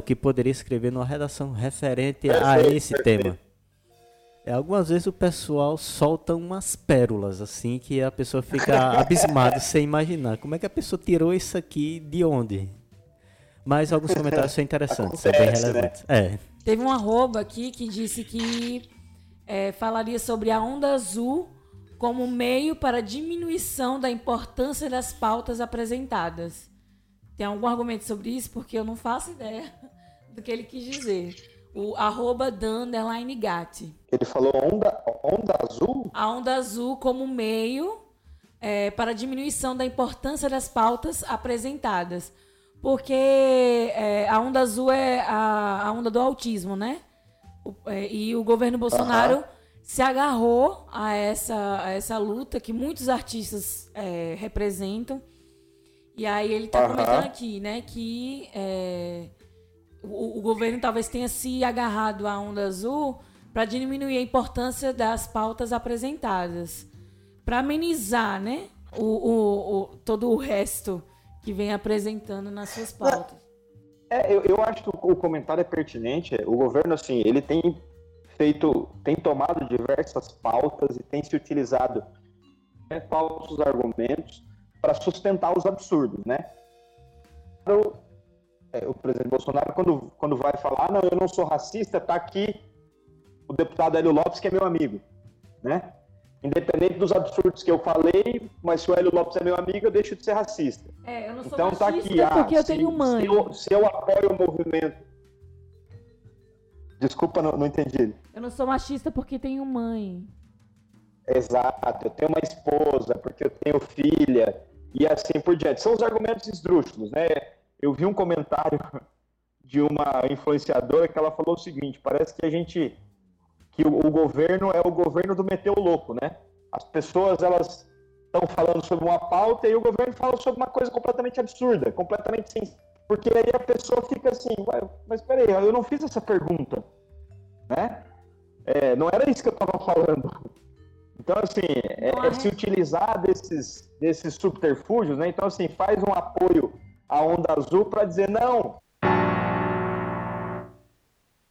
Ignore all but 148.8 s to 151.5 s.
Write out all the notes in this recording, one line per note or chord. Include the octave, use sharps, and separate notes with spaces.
A#1 G2 F#4 G#5 A5